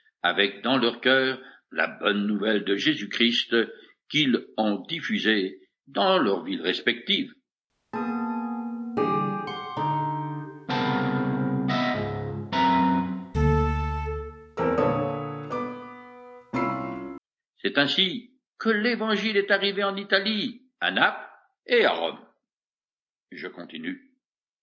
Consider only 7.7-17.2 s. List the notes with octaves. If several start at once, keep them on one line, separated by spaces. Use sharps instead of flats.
A#3 B3 G#4 A5 D#6
D3 E3 G3 G4 G#4
F#5 C6 C#7
D3 D#4
C2 C#3 B3 A#4 C5 A5
B3 D#5 E5
C#2 G#2
F#2 C4 B4 E5 A#5
D2 D3 A#3 A4
E2 C4 A4 A#4 E6
A#2 D3 A4 B4 C#5 D#6
B3 D6
C2 C#4 F4 B5 E6 C7